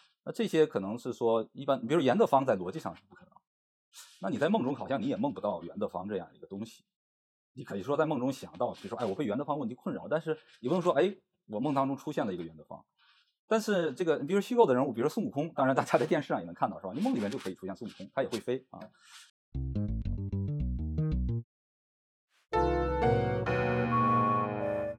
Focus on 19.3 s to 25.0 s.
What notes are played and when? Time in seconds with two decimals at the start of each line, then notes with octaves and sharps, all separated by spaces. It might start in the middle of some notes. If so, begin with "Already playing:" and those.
19.55 C2
19.75 G#2
19.88 A1
20.05 F#1
20.18 G2
20.32 G2
20.48 D3
20.60 B1
20.79 D#2
20.98 D#3
21.12 B1
21.29 A#2
22.53 C2 D#3 F4 A4 B4
23.02 A2 C3 F#3 A#3 F#5
23.46 D#2 B2 F#3 A#3 B4
23.91 G#2 C#6
24.60 D5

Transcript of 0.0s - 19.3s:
那这些可能是说一般，比如圆的方在逻辑上是不可能，那你在梦中好像你也梦不到圆的方这样一个东西，你可以说在梦中想到，比如说哎我被圆的方问题困扰，但是你不能说哎我梦当中出现了一个圆的方。但是这个，你比如虚构的人物，比如说孙悟空，当然大家在电视上也能看到，是吧？你梦里面就可以出现孙悟空，他也会飞啊。